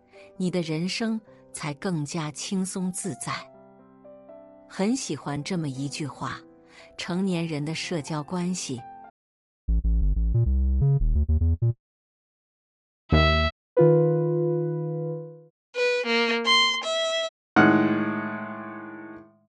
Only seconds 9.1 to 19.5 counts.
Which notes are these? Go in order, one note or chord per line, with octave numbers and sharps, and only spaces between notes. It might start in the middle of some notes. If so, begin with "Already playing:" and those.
A1
A1
G1
A1
A#2
C2
C#3
D#1
D2
D#2
E2
A#2
D#2 E5
D#3 F4 B4
B4
A#3
C6
E5
A2 D#3 G#3 F#5 F6